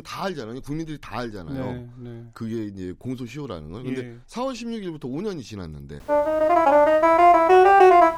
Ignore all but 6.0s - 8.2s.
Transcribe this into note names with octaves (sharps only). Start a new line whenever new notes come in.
D4
D#4
D#4
F4
E4
C#4
D4
D#4
E4
F4
E4
F#4
G4
F#4
F4
E4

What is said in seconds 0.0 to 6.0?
다 알잖아요. 국민들이 다 알잖아요. 네, 네. 그게 이제 공소시효라는 걸. 근데 예. 4월 16일부터 5년이 지났는데.